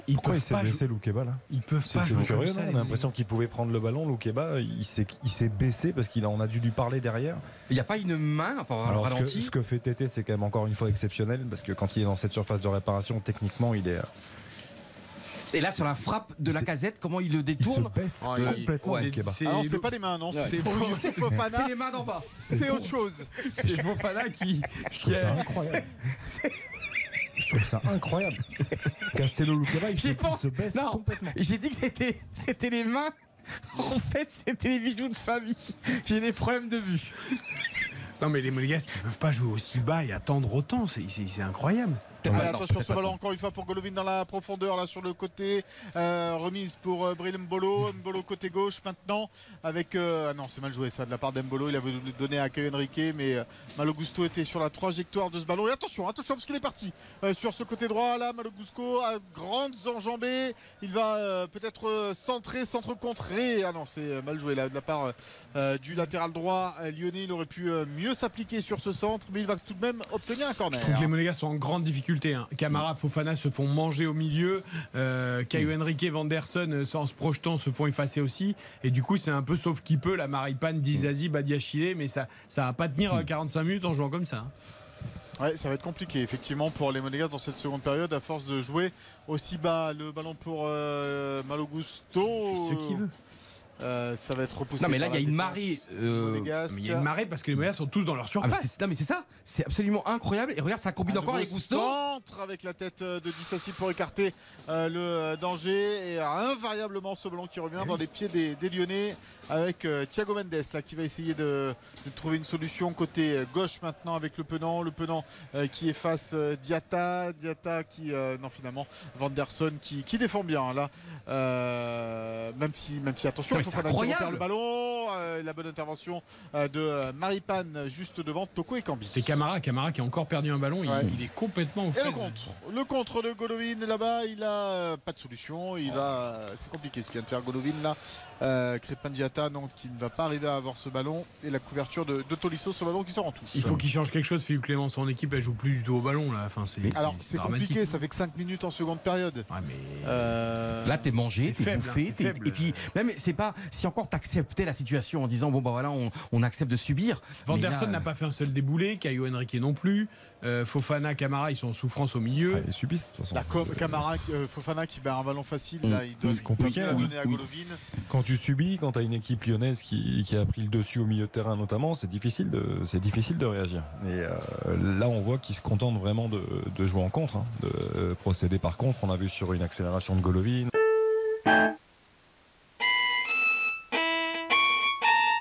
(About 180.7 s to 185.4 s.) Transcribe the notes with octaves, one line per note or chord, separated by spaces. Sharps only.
A4
A3 D#4 G5 G#5
B5 C7
E6
E4
C#6 D7
A5 A#5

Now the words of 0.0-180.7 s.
Ils Pourquoi il s'est pas blessé, jouer- Loukeba là Ils peuvent C'est pas c'est curieux, ça, non les On a l'impression qu'il pouvait prendre le ballon, Loukeba. Il s'est il s'est baissé parce qu'on a dû lui parler derrière. Il n'y a pas une main, enfin, au Alors, ce que, ralenti. ce que fait Tété, c'est quand même encore une fois exceptionnel parce que quand il est dans cette surface de réparation, techniquement, il est. Et là, sur la frappe de la casette, comment il le Il se détourne baisse Oh, il- complètement, ouais, c'est- Ah non, c'est pas les mains, non, c'est C'est Fofana. c'est- les mains d'en bas. C'est autre chose. C'est Fofana qui. Je trouve qui ça incroyable. Je trouve ça incroyable. Castello Loukeba, il, se- il se baisse Non, complètement. j'ai dit que c'était c'était les mains. En fait, c'était les bijoux de famille. J'ai des problèmes de vue. Non mais les Monégasques ils peuvent pas jouer aussi bas et attendre autant, c'est incroyable. Attention peut-être ce ballon encore une fois pour Golovin dans la profondeur là sur le côté Euh, remise pour euh, Bril Mbolo. Mbolo côté gauche maintenant avec euh, ah non c'est mal joué ça de la part d'Embolo il avait donné à Caio Henrique mais euh, Malo Gusto était sur la trajectoire de ce ballon. Et attention attention parce qu'il est parti sur ce côté droit là Malo Gusto à grandes enjambées. Il va peut-être centrer centre contré ah non c'est mal joué là de la part du latéral droit lyonnais. Il aurait pu mieux s'appliquer sur ce centre mais il va tout de même obtenir un corner Je trouve que les Monégas sont en grande difficulté. Hein. Camara, Fofana se font manger au milieu. Euh, Caio Henrique, Vanderson, euh, en se projetant, se font effacer aussi. Et du coup, c'est un peu sauf qui peut la Maripane, Dizazi, Badiachile. Mais ça, ça va pas tenir euh, 45 minutes en jouant comme ça. hein. Ouais, ça va être compliqué effectivement pour les Monégas dans cette seconde période à force de jouer aussi bas. Le ballon pour euh, Malo Gusto. Il fait ce qu'il veut. Euh, ça va être repoussé. Non, mais là, il y a une marée. euh. Mais il y a une marée parce que les Monégas sont tous dans leur ah, mais surface. c'est- non, mais c'est ça. C'est absolument incroyable. Et regarde, ça combine Un encore avec Gusto. centre avec la tête euh, de Dissassi pour écarter euh, le danger et invariablement ce ballon qui revient dans les pieds des, des Lyonnais avec euh, Thiago Mendes là qui va essayer de, de trouver une solution côté euh, gauche maintenant avec le penant le penant euh, qui efface euh, Diata Diata qui euh, non finalement Vanderson qui, qui défend bien là Euh, même si même si attention qui incroyable. repère le ballon. la bonne intervention de Maripane juste devant Toko et Cambi. C'est Camara, Camara qui a encore perdu un ballon. il- Ouais. Il, est complètement au Et le contre, le contre de Golovin là-bas, il a pas de solution. Il va, euh, c'est compliqué ce qu'il vient de faire Golovin là. Euh, Crépin Donc qui ne va pas arriver à avoir ce ballon et la couverture de, de Tolisso, ce ballon qui sort en touche. Il faut qu'il change quelque chose, Philippe Clément. Son équipe, elle joue plus du tout au ballon là. Enfin, c'est. Alors c'est compliqué, ça fait que 5 minutes en seconde période. Euh, Là, t'es mangé, c'est t'es faible, bouffé, hein, c'est t'es- faible. et puis même c'est pas si encore t'acceptais la situation en disant bon bah voilà on, on accepte de subir. Vanderson Mais là, n'a pas fait un seul déboulé, Caio Henrique non plus. Euh, Fofana, Camara, ils sont en souffrance au milieu. ils subissent de toute façon. La com- Camara, euh, Fofana qui bat un ballon facile, là, il doit, C'est compliqué, il doit oui. donner à Oui. Golovin. Quand tu subis, quand tu as une équipe lyonnaise qui, a pris le dessus au milieu de terrain notamment, c'est difficile de, c'est difficile de réagir. Et euh, là, on voit qu'ils se contentent vraiment de, jouer en contre, hein, de euh, procéder par contre. On a vu sur une accélération de Golovin.